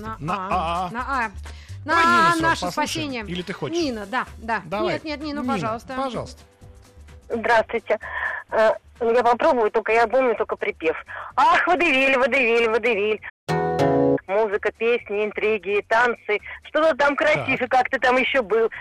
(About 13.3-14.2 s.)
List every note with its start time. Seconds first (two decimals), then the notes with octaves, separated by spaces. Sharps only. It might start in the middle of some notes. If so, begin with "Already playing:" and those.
13.49 E2 F#4
13.79 C#3 E3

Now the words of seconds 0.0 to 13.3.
На На А. А. На А. На наше спасение. Или ты хочешь? Нина, да, да. Давай. Нет, нет, Нина, Нина, пожалуйста. Пожалуйста. Здравствуйте. Э, ну, Я попробую, только я помню только припев. Ах, водевиль, водевиль, водевиль.